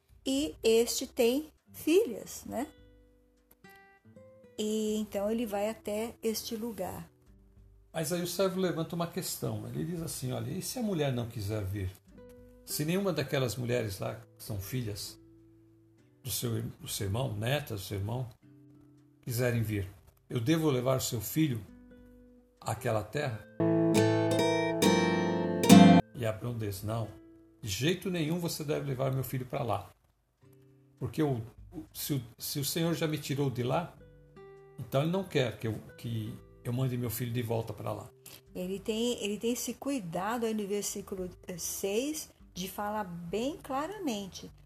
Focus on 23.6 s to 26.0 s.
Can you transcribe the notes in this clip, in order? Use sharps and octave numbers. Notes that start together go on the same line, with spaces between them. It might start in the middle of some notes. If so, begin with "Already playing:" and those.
Already playing: A2 E3 A3
A2 E3 A3 A4
C5
A#4
G2 F3 A3 C4 A#4
A#4
G2 F3 A3 C4 C5